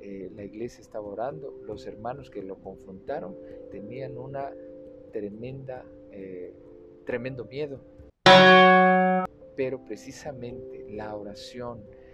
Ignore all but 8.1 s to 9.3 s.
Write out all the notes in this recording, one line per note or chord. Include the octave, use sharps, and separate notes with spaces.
F#3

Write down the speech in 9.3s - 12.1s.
pero precisamente la oración